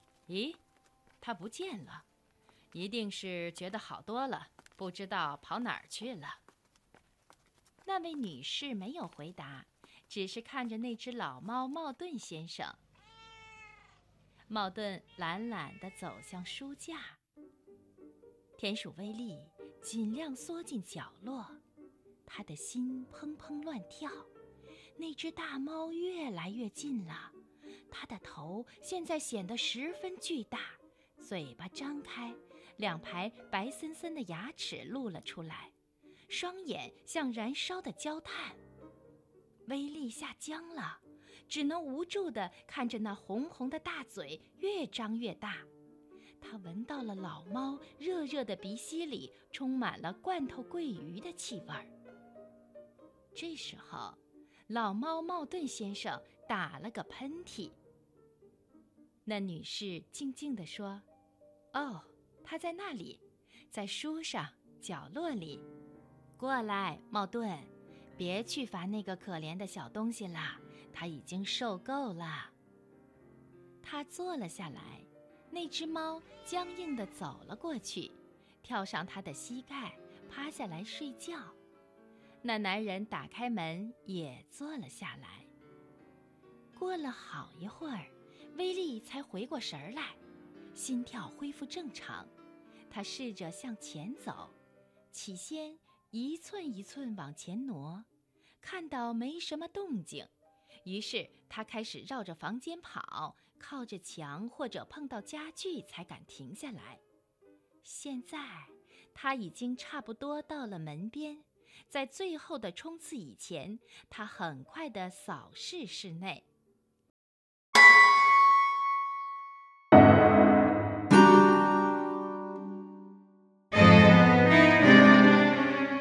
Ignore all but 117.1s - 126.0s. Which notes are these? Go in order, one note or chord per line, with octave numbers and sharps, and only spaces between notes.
B5 C#6
G1 F2 G#2 D#5 E5 F#5
G3 D4 F#4 G4 A5 A#5
F2 G#2 G#3 A4 D#5
B3
D#4 E4
C3 G#3 D4 D5
D4
C#4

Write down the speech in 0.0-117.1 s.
：“咦，他不见了，一定是觉得好多了，不知道跑哪儿去了。”那位女士没有回答，只是看着那只老猫茂顿先生。茂顿懒懒地走向书架。田鼠威利尽量缩进角落，他的心砰砰乱跳。那只大猫越来越近了，它的头现在显得十分巨大，嘴巴张开，两排白森森的牙齿露了出来，双眼像燃烧的焦炭。威力吓僵了，只能无助地看着那红红的大嘴越张越大。他闻到了老猫热热的鼻息里充满了罐头桂鱼的气味儿。这时候。老猫茂顿先生打了个喷嚏。那女士静静地说：“哦，他在那里，在书上角落里。过来，茂顿，别去烦那个可怜的小东西啦，他已经受够了。”他坐了下来，那只猫僵硬地走了过去，跳上他的膝盖，趴下来睡觉。那男人打开门，也坐了下来。过了好一会儿，威利才回过神儿来，心跳恢复正常。他试着向前走，起先一寸一寸往前挪，看到没什么动静，于是他开始绕着房间跑，靠着墙或者碰到家具才敢停下来。现在他已经差不多到了门边。在最后的冲刺以前，他很快地扫视室内。